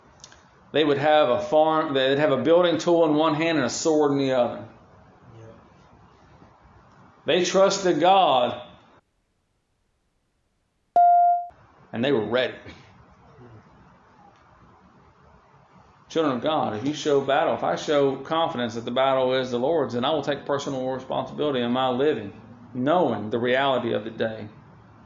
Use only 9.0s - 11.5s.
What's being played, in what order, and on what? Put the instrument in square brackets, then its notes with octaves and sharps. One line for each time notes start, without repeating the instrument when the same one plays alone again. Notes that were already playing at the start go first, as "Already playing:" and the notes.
[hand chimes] F5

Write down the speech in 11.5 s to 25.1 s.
and they were ready. Children of God, if you show battle, if I show confidence that the battle is the Lord's, then I will take personal responsibility in my living, knowing the reality of the day